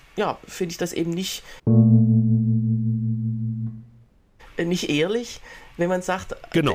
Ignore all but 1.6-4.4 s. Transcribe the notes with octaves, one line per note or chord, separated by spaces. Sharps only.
A#2 A3